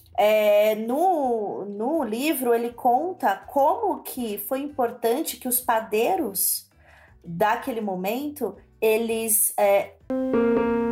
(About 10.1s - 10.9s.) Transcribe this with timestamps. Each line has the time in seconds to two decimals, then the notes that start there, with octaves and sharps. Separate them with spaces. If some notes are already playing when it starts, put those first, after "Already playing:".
Already playing: C4
10.33 A#3
10.57 A#3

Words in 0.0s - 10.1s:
é, no, no livro ele conta como que foi importante que os padeiros daquele momento, eles é,